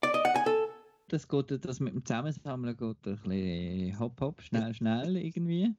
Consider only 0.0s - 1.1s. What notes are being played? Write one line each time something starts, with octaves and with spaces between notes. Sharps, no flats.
D5
D#5
F#5
G#5
A4